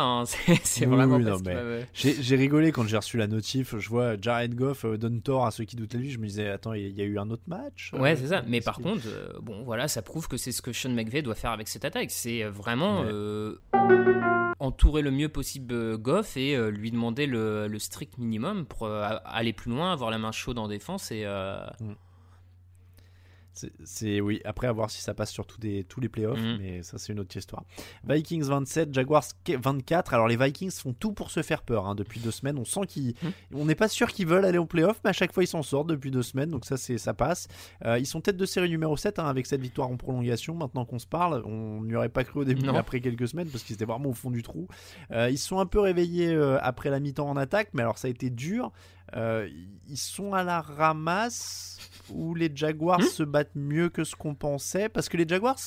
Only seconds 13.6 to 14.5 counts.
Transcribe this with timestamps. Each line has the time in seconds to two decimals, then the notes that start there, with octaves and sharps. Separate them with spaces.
13.73 A#2 G4
13.77 F#3
13.89 F#4
14.06 F#4
14.22 F4